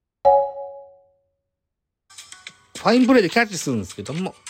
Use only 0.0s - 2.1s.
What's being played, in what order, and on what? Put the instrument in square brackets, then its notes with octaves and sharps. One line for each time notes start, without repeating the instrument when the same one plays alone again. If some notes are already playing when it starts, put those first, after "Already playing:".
[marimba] C#5 F#5 G#5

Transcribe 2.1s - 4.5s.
ファインプレーでキャッチするんですけども、